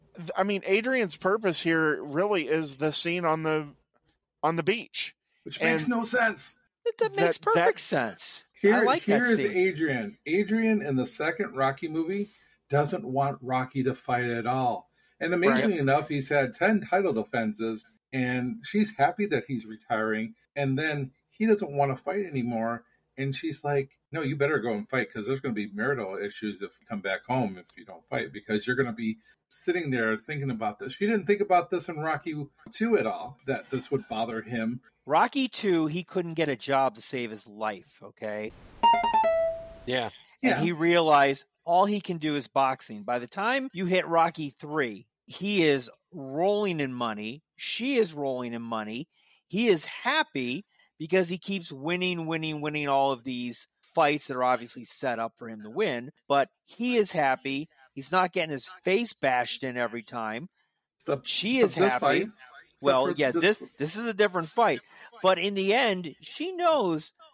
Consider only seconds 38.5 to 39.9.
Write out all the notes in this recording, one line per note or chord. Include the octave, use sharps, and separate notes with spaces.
A#5
F5
A#5
A5
E5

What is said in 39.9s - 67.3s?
Yeah. And Yeah. he realized all he can do is boxing. By the time you hit Rocky 3, he is rolling in money. She is rolling in money. He is happy because he keeps winning, winning, winning all of these fights that are obviously set up for him to win. But he is happy. He's not getting his face bashed in every time. She is happy. fight, Well, yeah, this this is a different fight. But in the end, she knows